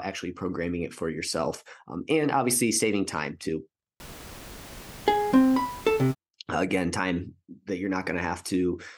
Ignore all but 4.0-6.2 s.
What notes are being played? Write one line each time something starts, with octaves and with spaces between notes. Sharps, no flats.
G#4
C4
B5
A4
C3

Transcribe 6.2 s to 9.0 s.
Again, time that you're not going to have to